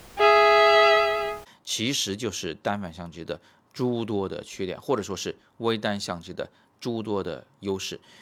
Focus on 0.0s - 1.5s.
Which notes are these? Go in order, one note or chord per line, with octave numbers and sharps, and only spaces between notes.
G#4 E5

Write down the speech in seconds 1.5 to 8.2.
其实就是单反相机的诸多的缺点，或者说是微单相机的诸多的优势。